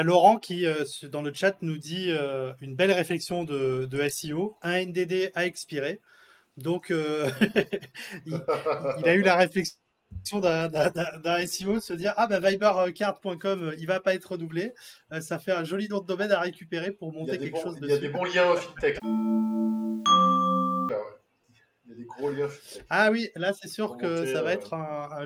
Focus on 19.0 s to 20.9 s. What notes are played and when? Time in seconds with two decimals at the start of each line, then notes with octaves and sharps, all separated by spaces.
19.02 A3 E4 D5
20.06 F#3 C4 C5 D6